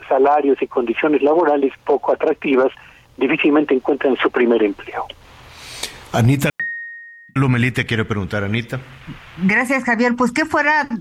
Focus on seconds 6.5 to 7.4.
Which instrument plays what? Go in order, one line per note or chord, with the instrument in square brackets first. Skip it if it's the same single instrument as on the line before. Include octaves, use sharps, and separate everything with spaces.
[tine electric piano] A#6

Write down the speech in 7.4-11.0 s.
Lumelí te quiere preguntar, Anita. Gracias, Javier. Pues qué fuera